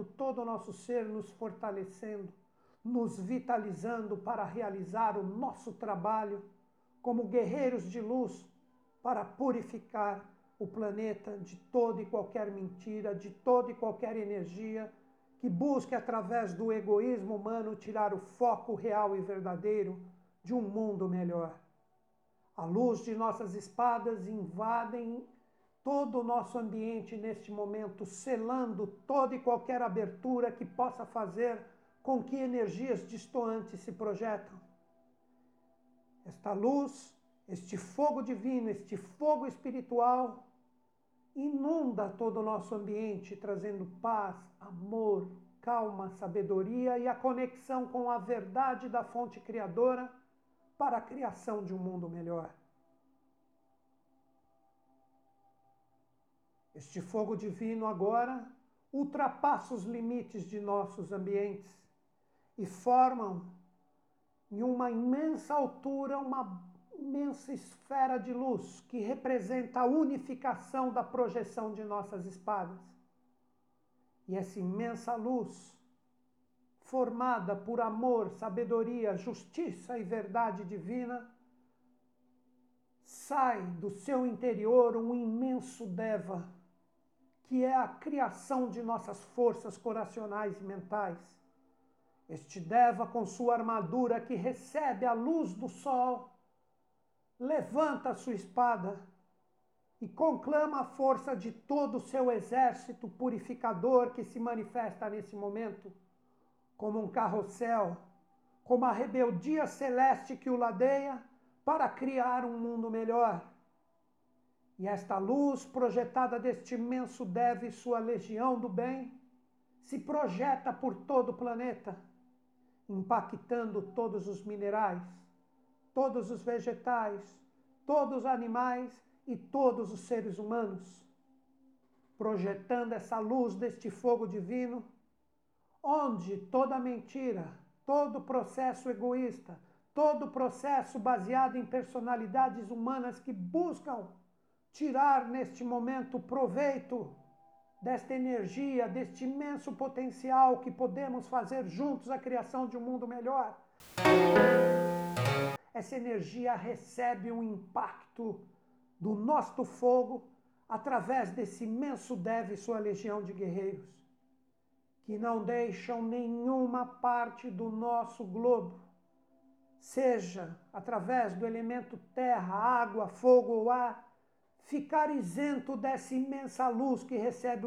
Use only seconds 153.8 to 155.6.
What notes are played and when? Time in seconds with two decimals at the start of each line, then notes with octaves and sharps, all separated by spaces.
153.98 F#3
154.05 F3 D#4 F#4
154.36 G#3 B3
155.17 B2
155.25 C#3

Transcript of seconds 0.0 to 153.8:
todo o nosso ser, nos fortalecendo, nos vitalizando para realizar o nosso trabalho como guerreiros de luz para purificar o planeta de toda e qualquer mentira, de toda e qualquer energia que busque, através do egoísmo humano, tirar o foco real e verdadeiro de um mundo melhor. A luz de nossas espadas invadem todo o nosso ambiente neste momento, selando toda e qualquer abertura que possa fazer com que energias distoantes se projetam. Esta luz, este fogo divino, este fogo espiritual inunda todo o nosso ambiente, trazendo paz, amor, calma, sabedoria e a conexão com a verdade da fonte criadora para a criação de um mundo melhor. Este fogo divino agora ultrapassa os limites de nossos ambientes e formam em uma imensa altura uma imensa esfera de luz que representa a unificação da projeção de nossas espadas. E essa imensa luz, formada por amor, sabedoria, justiça e verdade divina, sai do seu interior um imenso Deva que é a criação de nossas forças coracionais e mentais. Este Deva, com sua armadura que recebe a luz do sol, levanta a sua espada e conclama a força de todo o seu exército purificador que se manifesta nesse momento, como um carrossel, como a rebeldia celeste que o ladeia para criar um mundo melhor. E esta luz projetada deste imenso Deve e sua legião do bem se projeta por todo o planeta, impactando todos os minerais, todos os vegetais, todos os animais e todos os seres humanos, projetando essa luz deste fogo divino, onde toda mentira, todo processo egoísta, todo processo baseado em personalidades humanas que buscam tirar neste momento proveito desta energia, deste imenso potencial que podemos fazer juntos a criação de um mundo melhor.